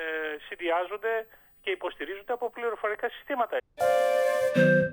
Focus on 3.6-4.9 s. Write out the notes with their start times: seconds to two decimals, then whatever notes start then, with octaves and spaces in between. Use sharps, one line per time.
3.81 C5 D5 F5
4.56 D#3 F#3 B3 C5